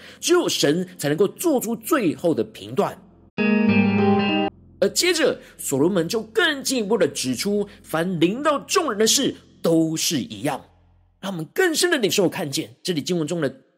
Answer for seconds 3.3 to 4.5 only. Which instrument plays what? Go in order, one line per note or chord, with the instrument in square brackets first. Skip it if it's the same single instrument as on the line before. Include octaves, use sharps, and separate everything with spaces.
[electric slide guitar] G#3 [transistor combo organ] A#3
[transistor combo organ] G#2 [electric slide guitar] G3
[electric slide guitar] G#3 [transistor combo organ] G4
[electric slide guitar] G3
[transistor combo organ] D#4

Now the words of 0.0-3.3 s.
只有神才能够做出最后的评断。